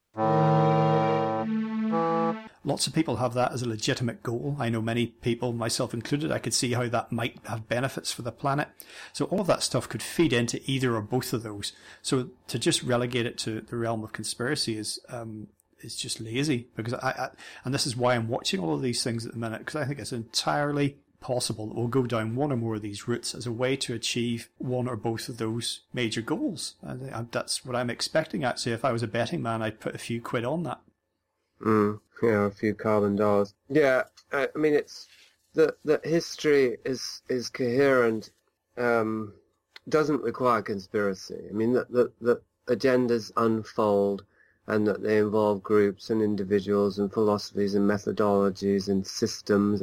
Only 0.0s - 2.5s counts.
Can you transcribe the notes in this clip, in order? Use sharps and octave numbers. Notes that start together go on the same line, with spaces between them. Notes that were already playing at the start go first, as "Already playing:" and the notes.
A2 D#3 A#4
A3
E3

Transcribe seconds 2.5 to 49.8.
Lots of people have that as a legitimate goal. I know many people, myself included, I could see how that might have benefits for the planet. So all of that stuff could feed into either or both of those. So to just relegate it to the realm of conspiracy is, um, is just lazy because I, I, and this is why I'm watching all of these things at the minute because I think it's entirely possible that we'll go down one or more of these routes as a way to achieve one or both of those major goals. And that's what I'm expecting actually. If I was a betting man, I'd put a few quid on that. Mm, yeah, a few carbon dollars. Yeah, I, mean, it's the the history is is coherent. Um, doesn't require conspiracy. I mean, the, the the agendas unfold and that they involve groups and individuals and philosophies and methodologies and systems.